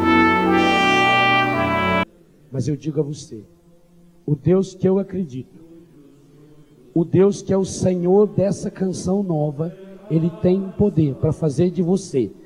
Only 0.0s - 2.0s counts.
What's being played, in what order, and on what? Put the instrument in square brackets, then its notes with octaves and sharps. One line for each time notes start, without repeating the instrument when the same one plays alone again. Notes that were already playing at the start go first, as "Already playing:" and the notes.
Already playing: [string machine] F#2 F#3 B3 E4 [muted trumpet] A4
[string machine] B2 A3 D4 F#4 [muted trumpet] G4
[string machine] F#2 F#3 A3 D4 F#4 [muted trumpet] E4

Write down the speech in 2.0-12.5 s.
mas eu digo a você: o Deus que eu acredito o Deus que é o Senhor dessa canção nova, ele tem poder para fazer de você,